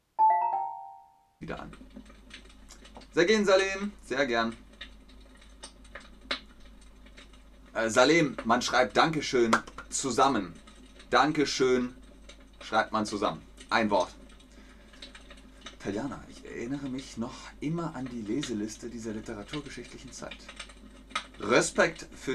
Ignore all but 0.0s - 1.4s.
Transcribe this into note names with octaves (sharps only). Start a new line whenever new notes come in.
A5
F5
A#5
G5